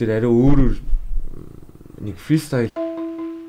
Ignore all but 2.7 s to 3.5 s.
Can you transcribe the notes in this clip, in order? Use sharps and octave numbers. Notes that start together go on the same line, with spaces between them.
E4 E5
E4
E4